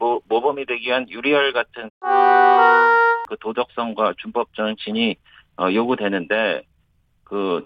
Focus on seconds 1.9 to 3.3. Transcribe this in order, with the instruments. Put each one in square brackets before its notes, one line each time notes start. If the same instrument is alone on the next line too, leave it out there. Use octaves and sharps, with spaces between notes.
[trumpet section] B3 F#4 G4
A#4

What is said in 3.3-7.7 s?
그 도덕성과 준법 정신이 어, 요구되는데 그